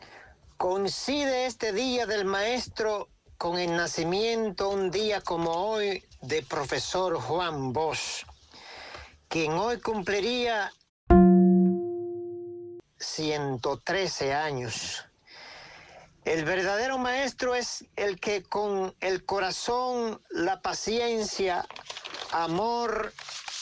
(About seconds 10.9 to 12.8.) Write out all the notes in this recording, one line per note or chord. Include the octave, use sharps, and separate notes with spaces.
F#3 F4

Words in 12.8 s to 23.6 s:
113 años. El verdadero maestro es el que con el corazón, la paciencia, amor,